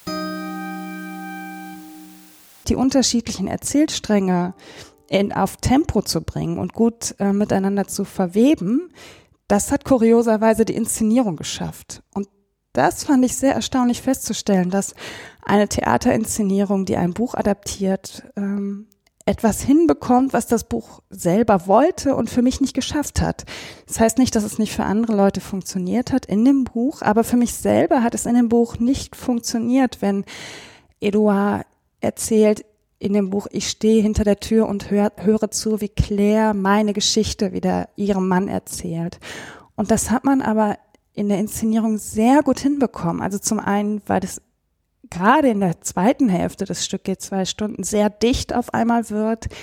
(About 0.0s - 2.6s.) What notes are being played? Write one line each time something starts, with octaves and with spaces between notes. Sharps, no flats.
F#3 D#4 D#5 G5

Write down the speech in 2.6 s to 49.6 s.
die unterschiedlichen Erzählstränge in, auf Tempo zu bringen und gut äh, miteinander zu verweben. Das hat kurioserweise die Inszenierung geschafft. Und das fand ich sehr erstaunlich festzustellen, dass eine Theaterinszenierung, die ein Buch adaptiert, ähm, etwas hinbekommt, was das Buch selber wollte und für mich nicht geschafft hat. Das heißt nicht, dass es nicht für andere Leute funktioniert hat in dem Buch, aber für mich selber hat es in dem Buch nicht funktioniert, wenn Edouard erzählt in dem Buch, ich stehe hinter der Tür und hör, höre zu, wie Claire meine Geschichte wieder ihrem Mann erzählt. Und das hat man aber in der Inszenierung sehr gut hinbekommen. Also zum einen, weil das gerade in der zweiten Hälfte des Stück geht zwei Stunden sehr dicht auf einmal wird,